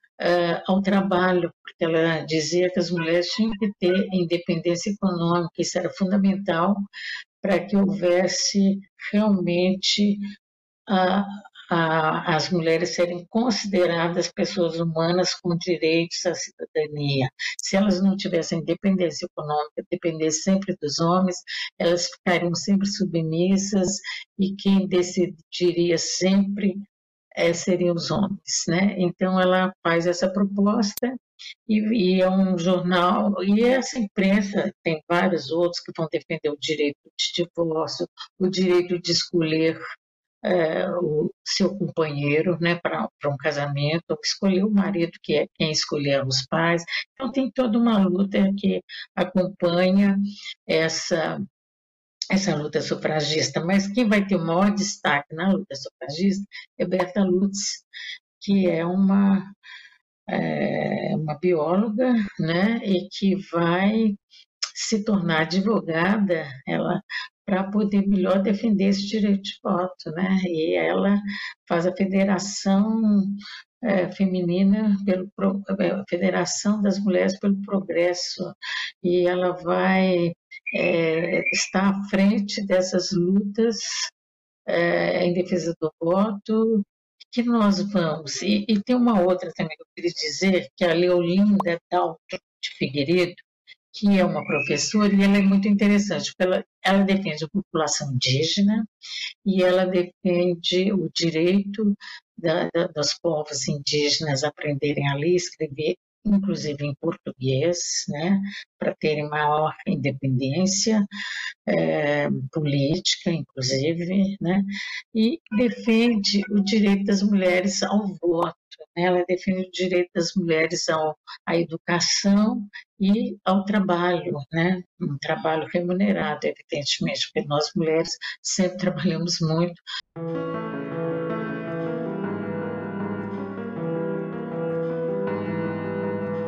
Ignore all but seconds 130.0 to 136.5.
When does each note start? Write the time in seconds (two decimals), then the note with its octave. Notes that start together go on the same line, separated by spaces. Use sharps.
130.16 E3
130.35 C#4
130.54 A3
130.73 C#3
130.92 E3
131.11 C#4
131.30 A3
131.48 C#3
131.67 E3
131.86 A#3
132.06 G3
132.24 G#2
132.43 E3
132.62 A#3
132.81 G3
133.00 G#2
133.19 G3
133.38 C#4
133.57 A#3
133.76 E3
133.95 G3
134.14 C#4
134.33 A#3
134.51 E3
134.70 E3
134.89 B3
135.08 G3
135.27 G#2
135.47 E3
135.65 B3
135.84 G3
136.03 G#2
136.22 E3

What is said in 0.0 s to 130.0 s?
uh, ao trabalho, porque ela dizia que as mulheres tinham que ter independência econômica, isso era fundamental para que houvesse realmente a, a, as mulheres serem consideradas pessoas humanas com direitos à cidadania. Se elas não tivessem independência econômica, dependessem sempre dos homens, elas ficariam sempre submissas e quem decidiria sempre é, seriam os homens, né? Então ela faz essa proposta e, e, é um jornal e essa imprensa tem vários outros que vão defender o direito de divórcio, o direito de escolher é, o seu companheiro né, para um casamento, escolher o marido, que é quem escolher os pais. Então, tem toda uma luta que acompanha essa, essa luta sufragista. Mas quem vai ter o maior destaque na luta sufragista é Berta Lutz, que é uma, é, uma bióloga né, e que vai se tornar advogada, ela para poder melhor defender esse direito de voto, né? E ela faz a federação é, feminina pelo é, Federação das Mulheres pelo Progresso e ela vai é, estar à frente dessas lutas é, em defesa do voto que nós vamos? E, e, tem uma outra também que eu queria dizer que a Leolinda Dalton de Figueiredo que é uma professora, e ela é muito interessante, porque ela, ela defende a população indígena e ela defende o direito da, da, dos povos indígenas aprenderem a ler e escrever, inclusive em português, né, para terem maior independência é, política, inclusive, né, e defende o direito das mulheres ao voto né? Ela define o direito das mulheres ao, à educação e ao trabalho, né? um trabalho remunerado, evidentemente, porque nós mulheres sempre trabalhamos muito,